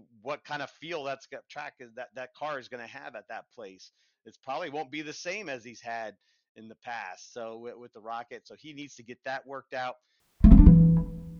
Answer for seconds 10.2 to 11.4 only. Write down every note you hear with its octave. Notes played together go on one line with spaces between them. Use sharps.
A3
C4
D4
E3